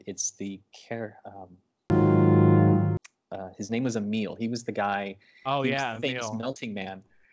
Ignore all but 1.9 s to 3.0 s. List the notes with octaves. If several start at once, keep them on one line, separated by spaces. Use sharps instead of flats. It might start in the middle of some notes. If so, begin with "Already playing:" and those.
Already playing: G#2 D#3 F#3 F4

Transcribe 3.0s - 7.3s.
uh, his name was Emil. He was the guy. Oh yeah, the famous Emil. melting man.